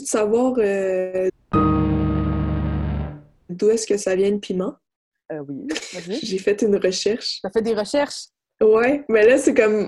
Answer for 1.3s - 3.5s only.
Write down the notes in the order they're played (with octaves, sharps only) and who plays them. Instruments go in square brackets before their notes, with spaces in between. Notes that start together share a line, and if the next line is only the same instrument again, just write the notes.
[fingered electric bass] D2 G#2 G3 [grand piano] D#3 D#6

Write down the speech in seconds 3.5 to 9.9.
d'où est-ce que ça vient le piment? Euh, oui. J'ai fait une recherche. T'as fait des recherches? Ouais, mais là, c'est comme